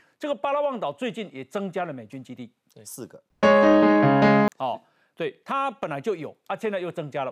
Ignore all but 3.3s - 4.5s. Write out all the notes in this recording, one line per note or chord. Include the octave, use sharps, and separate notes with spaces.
G#3 C#5
D#4
G#3
C#3
G#3